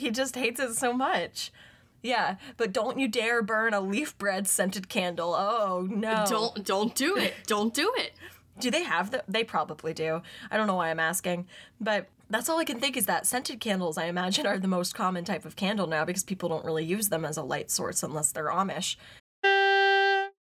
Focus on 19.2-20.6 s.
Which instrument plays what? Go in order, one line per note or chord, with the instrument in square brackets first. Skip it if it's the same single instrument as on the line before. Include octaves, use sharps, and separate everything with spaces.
[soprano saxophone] G4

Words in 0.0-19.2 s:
He just hates it so much. Yeah, but don't you dare burn a leaf bread scented candle. Oh no. don't don't do it. Don't do it. Do they have the? They probably do. I don't know why I'm asking, but that's all I can think is that scented candles. I imagine are the most common type of candle now because people don't really use them as a light source unless they're Amish.